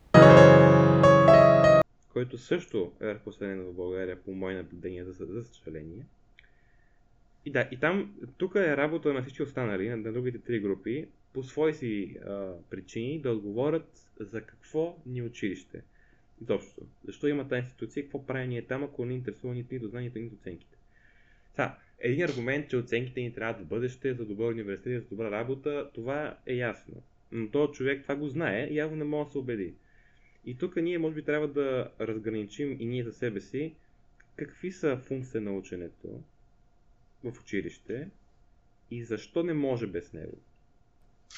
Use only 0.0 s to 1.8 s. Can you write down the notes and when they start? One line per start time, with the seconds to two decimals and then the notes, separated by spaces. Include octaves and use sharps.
0.14 F#2 C#3 E3 D#5
0.22 C#5
0.30 C5
0.37 C#5
1.03 C#5
1.28 E5
1.34 D#5
1.64 D#5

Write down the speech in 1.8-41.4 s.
който също е разпространен в България по мои наблюдения, за, за съжаление. И да, и там, тук е работа на всички останали, на, на другите три групи, по свои си а, причини да отговорят за какво ни е училище. Изобщо. Защо има тази институция и какво прави ние там, ако не интересува нито, нито знанието, нито оценките. Та, един аргумент, че оценките ни трябва за бъдеще, за добър университет, за добра работа, това е ясно. Но този човек това го знае и явно не може да се убеди. И тук ние може би трябва да разграничим и ние за себе си какви са функции на ученето в училище и защо не може без него.